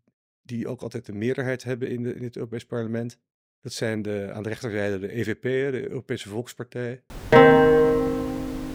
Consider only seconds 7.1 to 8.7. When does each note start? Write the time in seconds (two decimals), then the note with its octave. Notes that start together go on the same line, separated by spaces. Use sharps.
7.32 D#3 C4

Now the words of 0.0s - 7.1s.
Die ook altijd een meerderheid hebben in, de, in het Europees Parlement. Dat zijn de, aan de rechterzijde de EVP, de Europese Volkspartij.